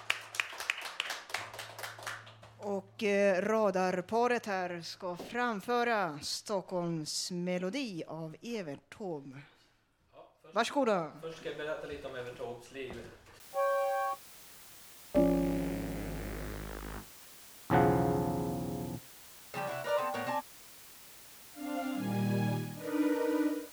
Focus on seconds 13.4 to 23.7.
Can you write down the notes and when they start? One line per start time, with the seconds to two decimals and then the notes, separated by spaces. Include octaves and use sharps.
13.55 C#5 G5
15.15 G#1 F3 C#4 D5
17.70 B1 E2 C#3 F3 F#5
19.54 C#3 F3 G3 G4
19.67 C3 E4 F#4
19.84 A#4 B4 D5 A#5
19.98 B3 C4 A4
20.14 A2 B3 A#4 C#5
20.27 C4 D5 G#5 A5
21.53 C4 D4 F5
21.92 A#2 D#3 G3 G#5
22.73 D4 D#4 A#4 B4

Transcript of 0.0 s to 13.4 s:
Och eh, radarparet här ska framföra Stockholms melodi av Evert Taube. Varsågoda. Först ska jag berätta lite om Evert Taubes liv.